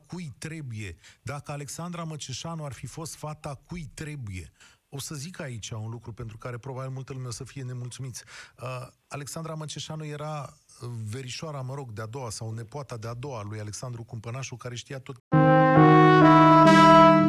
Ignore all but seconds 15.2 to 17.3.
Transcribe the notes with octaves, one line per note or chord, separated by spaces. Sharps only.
D#3 C4
D#3 F#4
D#4 E4
G3 E4